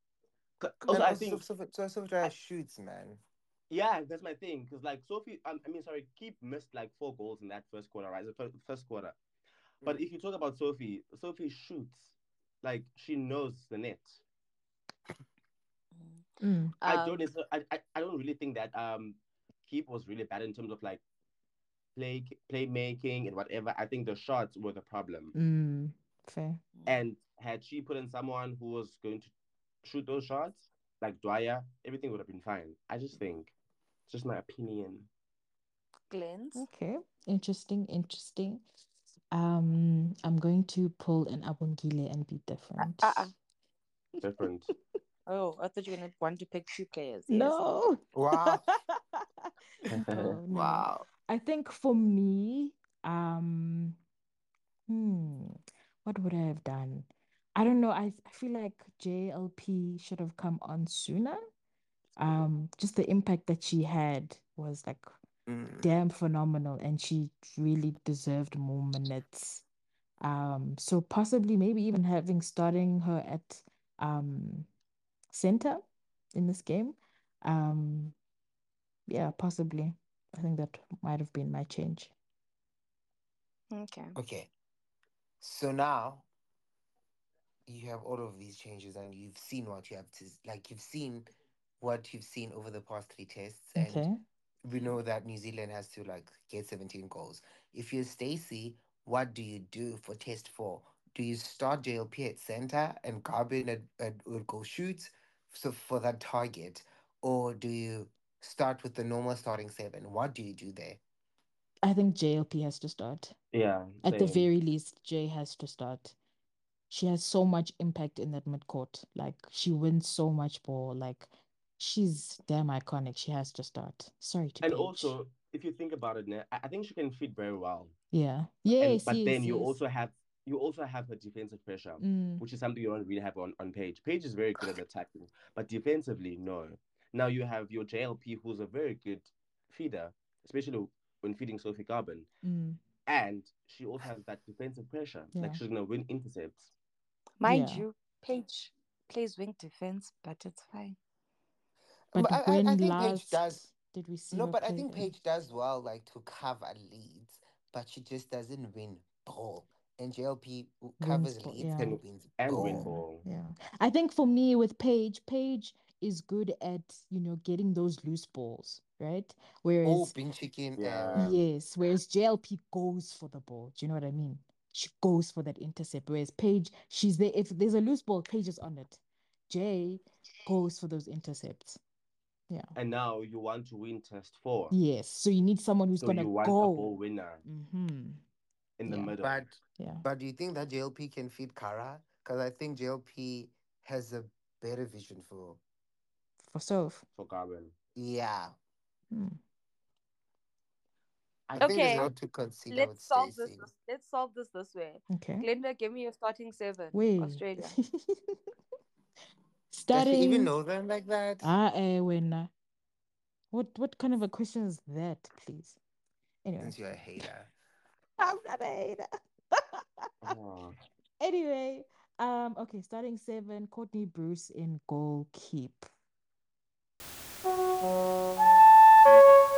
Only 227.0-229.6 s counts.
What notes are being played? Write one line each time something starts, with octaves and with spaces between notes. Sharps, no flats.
F#4
F#3
A5
C#5